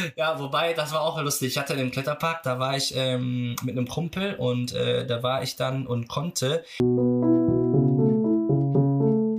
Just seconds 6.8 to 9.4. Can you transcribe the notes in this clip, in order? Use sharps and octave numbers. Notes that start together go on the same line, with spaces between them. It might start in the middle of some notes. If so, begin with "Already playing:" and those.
Already playing: B2
B3
E4
B2
C#3
A3
E4
C#3
C#3
A3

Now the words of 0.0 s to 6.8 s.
ja, wobei, das war auch lustig. Ich hatte den Kletterpark, da war ich ähm, mit einem Kumpel und äh, da war ich dann und konnte